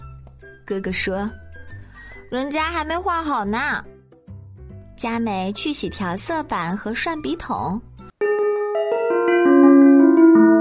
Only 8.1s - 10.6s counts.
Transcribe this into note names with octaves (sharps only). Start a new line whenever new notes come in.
G#4
G#4
G#4
E5
A#4
F4
F4
C#4
C#4
F4
E4
E4
A3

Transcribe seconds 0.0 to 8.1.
哥哥说：“人家还没画好呢。”佳美去洗调色板和涮笔筒，